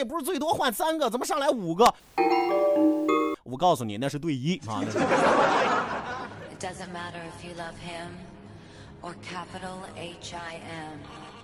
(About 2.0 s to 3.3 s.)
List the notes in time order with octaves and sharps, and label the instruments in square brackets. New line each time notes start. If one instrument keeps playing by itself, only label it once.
[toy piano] E4 F4 A4 A#4 G5 A5
F#5 G5 B5
G#4 D5
D#4
G4 A#4 D#6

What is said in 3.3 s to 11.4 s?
我告诉你，那是队医啊。Or capital H I M.